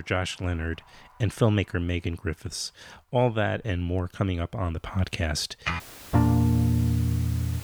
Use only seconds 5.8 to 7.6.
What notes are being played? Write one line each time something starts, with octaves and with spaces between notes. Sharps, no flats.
E2 A#2 A#3 D4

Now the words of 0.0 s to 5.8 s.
Josh Leonard, and filmmaker Megan Griffiths. All that and more coming up on the podcast.